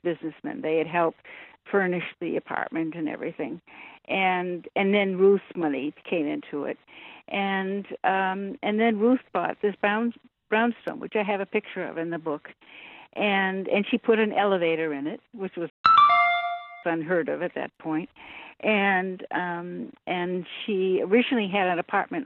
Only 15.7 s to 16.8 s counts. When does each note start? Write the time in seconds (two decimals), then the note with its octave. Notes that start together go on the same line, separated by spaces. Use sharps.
15.86 E6
15.98 D6
16.09 F5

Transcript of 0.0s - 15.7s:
businessmen. They had helped furnish the apartment and everything, and and then Ruth's money came into it, and um, and then Ruth bought this brown brownstone, which I have a picture of in the book, and and she put an elevator in it, which was